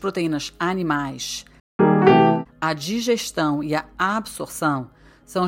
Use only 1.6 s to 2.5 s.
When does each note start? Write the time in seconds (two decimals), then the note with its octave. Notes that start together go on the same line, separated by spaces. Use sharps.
1.79 D#3 G3 A#3 G#4
2.02 F#4
2.07 C3 E3 A3 G4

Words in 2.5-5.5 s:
a digestão e a absorção são